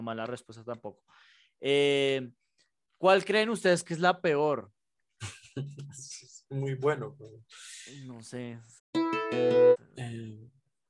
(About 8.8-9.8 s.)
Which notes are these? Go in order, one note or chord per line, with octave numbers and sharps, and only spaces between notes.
E4
A4
B2
B3